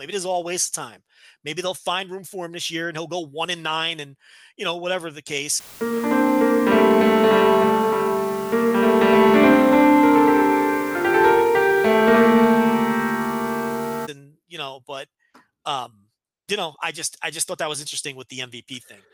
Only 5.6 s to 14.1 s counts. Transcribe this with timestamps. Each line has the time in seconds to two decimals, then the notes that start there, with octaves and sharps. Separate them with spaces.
5.81 A#3
6.04 D4
6.11 C4
6.41 A#3
6.67 G3
6.72 A3
7.01 A3
7.24 A3
7.31 G3
7.62 A3
7.83 A3
7.92 G3
8.52 A#3
8.74 G3
8.82 A3
9.01 G3
9.13 A3
9.34 D4
9.43 C4
9.73 D4
10.03 A#4
10.16 A4
10.27 G4
10.39 A4
10.95 F4
11.05 G4
11.14 A4
11.24 A#4
11.55 G4
11.84 A3
12.07 A#3
12.14 A3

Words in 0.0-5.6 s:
Maybe it is all waste of time. Maybe they'll find room for him this year, and he'll go one and nine, and you know whatever the case.